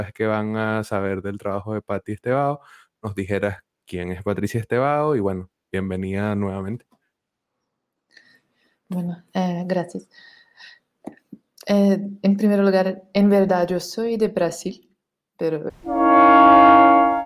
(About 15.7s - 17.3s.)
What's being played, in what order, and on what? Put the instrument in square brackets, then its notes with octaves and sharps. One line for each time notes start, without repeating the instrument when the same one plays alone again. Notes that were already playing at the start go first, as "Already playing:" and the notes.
[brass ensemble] C#4 D#4 E4 A#4 C#5 F5